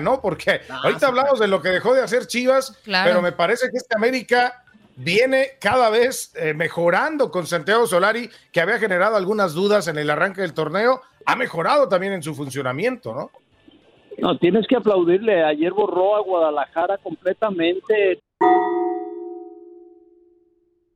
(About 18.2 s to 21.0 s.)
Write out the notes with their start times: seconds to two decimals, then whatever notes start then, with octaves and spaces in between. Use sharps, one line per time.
18.41 E4 F4 G#4 F#5 D#6